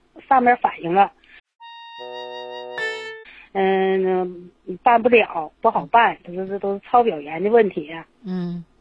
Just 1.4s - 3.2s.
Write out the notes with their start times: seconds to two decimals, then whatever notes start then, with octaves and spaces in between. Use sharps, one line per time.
1.60 A#5
2.00 B2
2.78 A4 A6